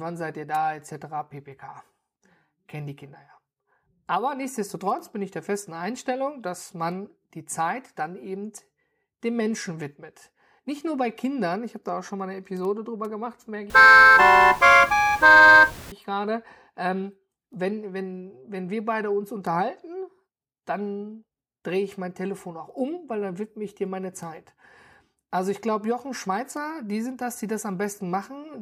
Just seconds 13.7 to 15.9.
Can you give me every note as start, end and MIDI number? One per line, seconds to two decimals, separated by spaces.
13.75 14.16 69
13.75 14.16 72
14.18 14.51 55
14.18 14.51 66
14.18 14.51 81
14.18 14.51 84
14.62 14.83 73
14.62 14.83 77
14.62 14.83 84
14.62 14.83 86
14.91 15.15 80
14.91 15.15 86
15.22 15.63 63
15.22 15.63 72